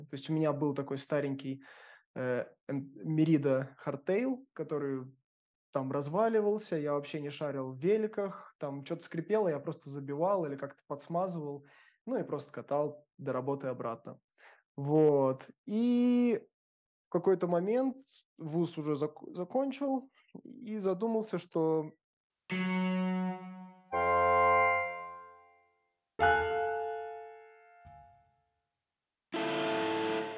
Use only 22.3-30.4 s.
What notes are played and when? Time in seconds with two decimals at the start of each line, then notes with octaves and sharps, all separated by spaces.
22.52 F#3
23.93 F2 F5 G5 C6
26.19 A4 F5 G#5 F#6
29.34 E4 F4 A4